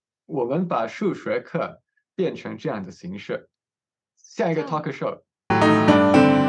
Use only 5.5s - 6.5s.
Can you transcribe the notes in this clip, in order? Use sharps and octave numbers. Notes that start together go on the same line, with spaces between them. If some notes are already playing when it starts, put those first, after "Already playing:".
Already playing: A2 F#3 G4
A3 D#4
G2 D4
D3 C4